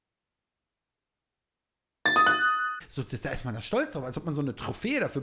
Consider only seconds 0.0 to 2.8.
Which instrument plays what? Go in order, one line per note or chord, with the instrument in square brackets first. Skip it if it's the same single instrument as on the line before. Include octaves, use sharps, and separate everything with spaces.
[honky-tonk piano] A6
D#6
F#6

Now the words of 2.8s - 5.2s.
So, das, da ist man da stolz drauf, als ob man so eine Trophäe dafür